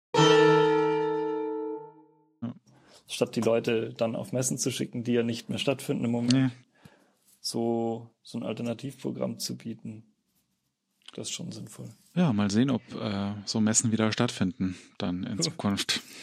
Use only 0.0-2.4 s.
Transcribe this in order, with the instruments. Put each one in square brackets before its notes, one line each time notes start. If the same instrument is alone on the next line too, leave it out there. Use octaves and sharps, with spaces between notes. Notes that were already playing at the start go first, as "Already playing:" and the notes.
[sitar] D#3 A4 A#4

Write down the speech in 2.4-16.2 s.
ja. Statt die Leute dann auf Messen zu schicken, die ja nicht mehr stattfinden im Moment, nee. So so ein Alternativprogramm zu bieten. Das ist schon sinnvoll. Ja, mal sehen, ob äh, so Messen wieder stattfinden dann in Zukunft.